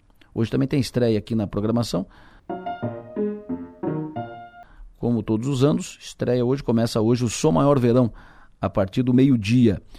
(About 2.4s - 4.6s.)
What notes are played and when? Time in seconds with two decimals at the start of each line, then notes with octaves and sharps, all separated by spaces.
2.49 F#3 F5
2.66 F5
2.82 A#2 D#5
3.16 G#3
3.49 F2
3.83 D#3 F#3
4.16 A#2 F5